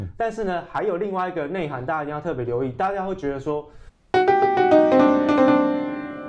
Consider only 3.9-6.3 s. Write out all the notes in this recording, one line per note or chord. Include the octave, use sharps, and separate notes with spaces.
F#4
G4
G4
F#4
D#4
C4
D4
D4
C4
D4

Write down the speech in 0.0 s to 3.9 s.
但是呢，还有另外一个内涵，大家一定要特别留意，大家会觉得说，